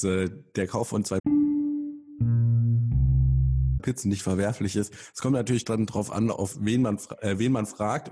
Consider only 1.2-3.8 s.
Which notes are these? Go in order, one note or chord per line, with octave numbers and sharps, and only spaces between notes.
D4
A#2
C2